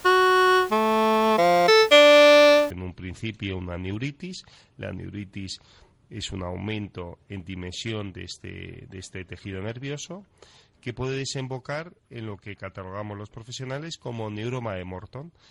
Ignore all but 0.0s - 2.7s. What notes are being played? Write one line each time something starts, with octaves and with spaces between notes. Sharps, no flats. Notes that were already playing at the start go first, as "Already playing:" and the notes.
F#4
A3
F3
A4
D4